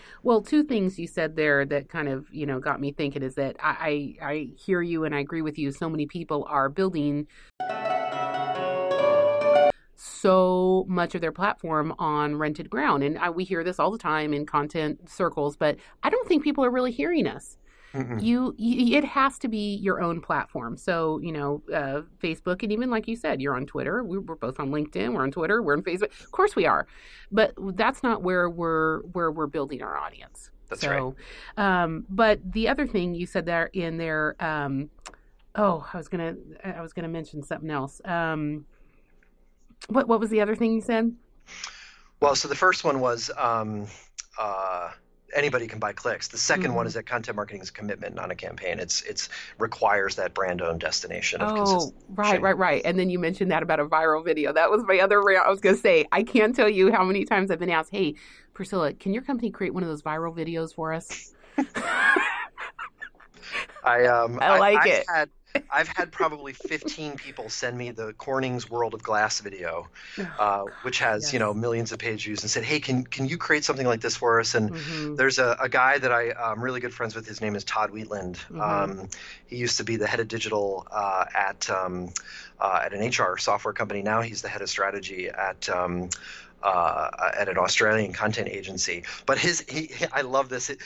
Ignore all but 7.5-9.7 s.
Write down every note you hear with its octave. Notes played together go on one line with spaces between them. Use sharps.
F#5
A3 E5
E5
F#5
C#3 E5
F#5
F#3 C#5
C#5
A2 D5
A3 D5
F#5